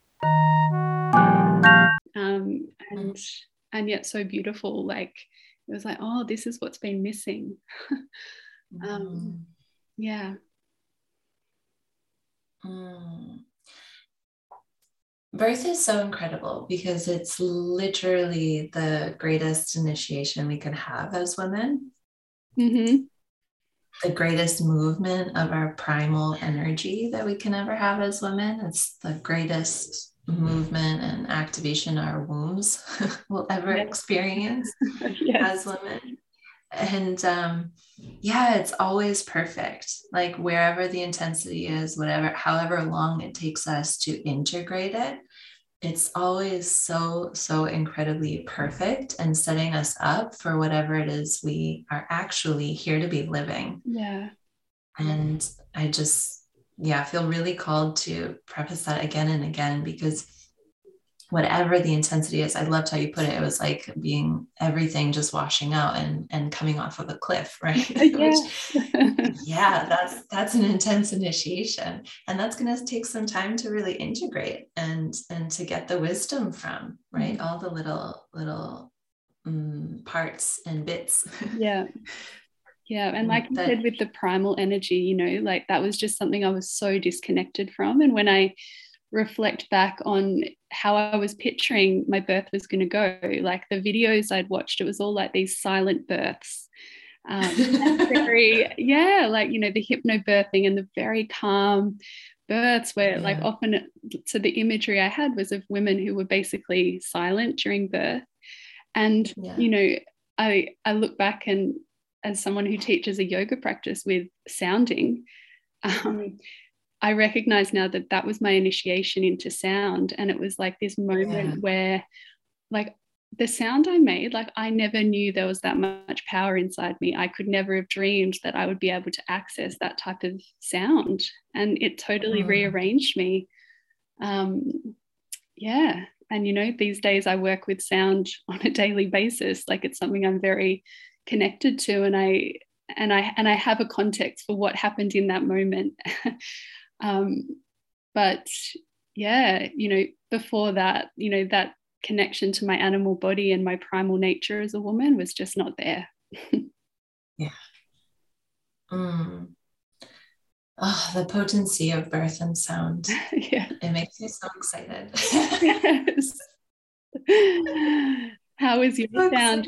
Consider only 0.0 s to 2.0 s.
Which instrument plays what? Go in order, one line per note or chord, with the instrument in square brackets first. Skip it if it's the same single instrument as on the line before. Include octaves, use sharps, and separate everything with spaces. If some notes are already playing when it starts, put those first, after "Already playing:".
[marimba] D#3 [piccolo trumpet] A#5
[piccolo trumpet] F#4
[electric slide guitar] A#2 F3 G3 [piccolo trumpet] G5 [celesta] G#5 F#6 [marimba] D6
[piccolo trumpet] F5 [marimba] A5 C#6 [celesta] G6 A#6 F7